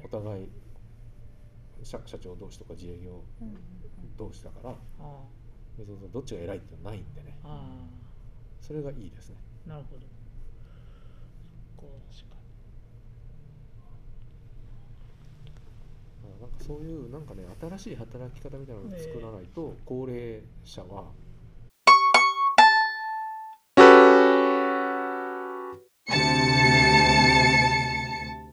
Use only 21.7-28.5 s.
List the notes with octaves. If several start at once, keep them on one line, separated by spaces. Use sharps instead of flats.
C#6
C#6
A5
C#4 F#4 G4 A4 B4
D2 C3 A5 C#7